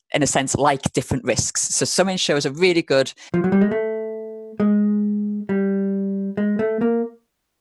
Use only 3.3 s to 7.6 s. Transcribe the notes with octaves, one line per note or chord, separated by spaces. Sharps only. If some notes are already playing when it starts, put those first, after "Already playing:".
F3
F#3
G3
G#3
A3
G#3
G3
G#3
A3
A#3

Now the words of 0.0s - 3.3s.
in a sense like different risks. So some insurers are really good